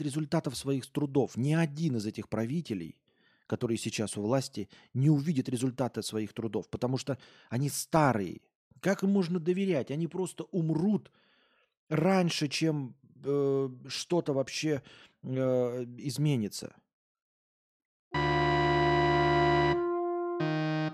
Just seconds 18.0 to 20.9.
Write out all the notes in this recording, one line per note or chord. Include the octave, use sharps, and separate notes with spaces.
D2 F4 B5
D#3